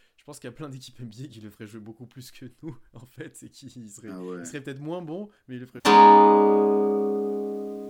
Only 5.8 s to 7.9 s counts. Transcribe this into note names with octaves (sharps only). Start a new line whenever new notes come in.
G#3 B3 C#4 D#4 D5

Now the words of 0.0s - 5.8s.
je, pense qu'il y a plein d'équipes NBA qui le feraient jouer beaucoup plus que nous, en fait, et qui serait, ah serait peut-être moins bon, mais il le ferait